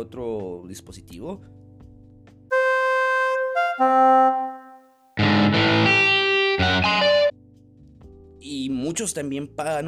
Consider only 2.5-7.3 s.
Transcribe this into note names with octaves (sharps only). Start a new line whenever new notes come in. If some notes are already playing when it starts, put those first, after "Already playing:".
C5
F5
C4
G#2 D3
A2 E3
G4
F#2 F#5
G#5 C6
D5